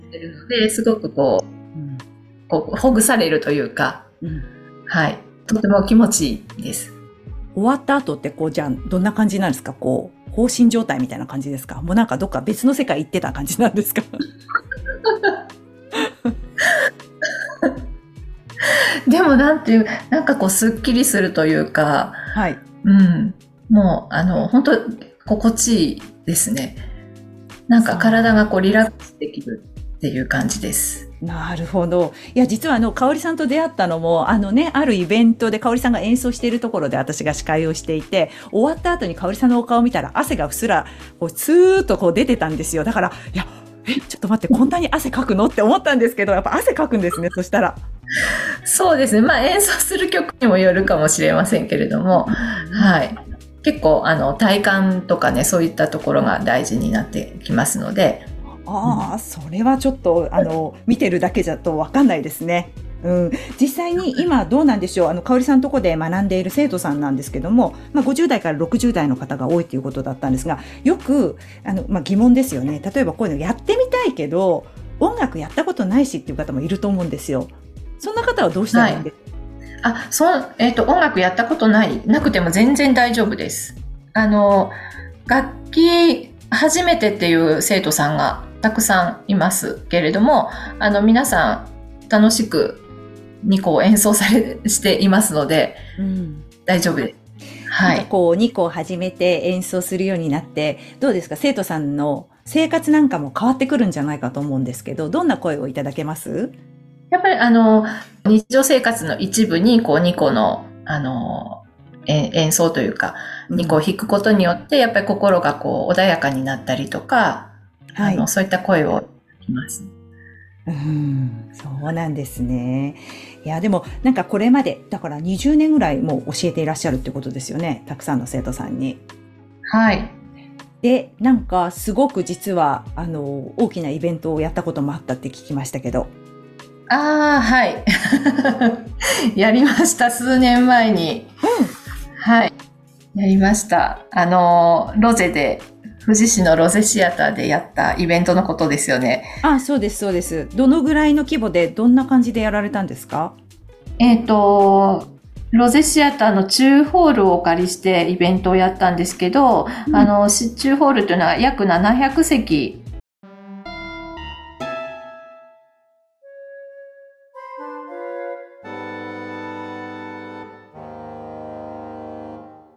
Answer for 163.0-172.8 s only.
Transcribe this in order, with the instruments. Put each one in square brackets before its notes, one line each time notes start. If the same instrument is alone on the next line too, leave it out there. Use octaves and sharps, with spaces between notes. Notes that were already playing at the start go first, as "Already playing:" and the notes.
[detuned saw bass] G3
[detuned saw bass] D1 [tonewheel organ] E4 [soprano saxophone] F5
[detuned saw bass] D2 [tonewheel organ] A#5 [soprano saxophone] B5
[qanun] E5 G#5 A5
[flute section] C#5
C5 B5 C6
D4 B4 A5 C6
F4 B4 C#5 F5
[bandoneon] G#2 G3 B3 A4 F#5 A5
D#2 G#2 D#3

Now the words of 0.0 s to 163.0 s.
で、すごくこう、うん、こうほぐされるというか、うん、はい。とても気持ちいいです。終わった後って、こう、じゃあ、どんな感じなんですか？こう、放心状態みたいな感じですか？もうなんかどっか別の世界行ってた感じなんですか？でもなんていう、なんかこう、すっきりするというか、はい。うん。もう、あの、本当心地いいですね。なんか体がこうリラックスできるっていう感じです。なるほど。いや、実はあの、香織さんと出会ったのも、あのね、あるイベントで香織さんが演奏しているところで私が司会をしていて、終わった後に香織さんのお顔を見たら汗がうっすら、こう、スーッとこう出てたんですよ。だから、いや、え、ちょっと待って、こんなに汗かくのって思ったんですけど、やっぱ汗かくんですね、そしたら。そうですね。まあ演奏する曲にもよるかもしれませんけれども、はい。結構、あの、体感とかね、そういったところが大事になってきますので、ああ、それはちょっと、あの、見てるだけじゃとわかんないですね。うん、実際に今どうなんでしょう。あの香織さんのとこで学んでいる生徒さんなんですけども、まあ、50代から60代の方が多いということだったんですがよくあの、まあ、疑問ですよね。例えばこういうのやってみたいけど音楽やったことないしっていう方もいると思うんですよ。そんな方はどうしたらいいんですか、はい。あ、そう、えっ、ー、と、音楽やったことない、なくても全然大丈夫です。あの、楽器初めてっていう生徒さんがたくさんいますけれども、あの、皆さん楽しく 2個演奏され、していますので、うん、大丈夫です。はい。こう、2個始めて演奏するようになって、どうですか？生徒さんの生活なんかも変わってくるんじゃないかと思うんですけど、どんな声をいただけます？やっぱりあの、日常生活の一部に、こう、2個の、あの、演奏というか、2個弾くことによって、やっぱり心がこう、穏やかになったりとか、はい、あの、そういった声を聞きます。うん、そうなんですね。いや、でも、なんかこれまで、だから20年ぐらいもう教えていらっしゃるってことですよね。たくさんの生徒さんに。はい。で、なんかすごく実は、あの、大きなイベントをやったこともあったって聞きましたけど。ああ、はい。やりました、数年前に。うん。はい。やりました。あの、ロゼで、富士市のロゼシアターでやったイベントのことですよね。あそうです、そうです。どのぐらいの規模で、どんな感じでやられたんですか？えっ、ー、と、ロゼシアターの中ホールをお借りしてイベントをやったんですけど、うん、あの、中ホールというのは約700席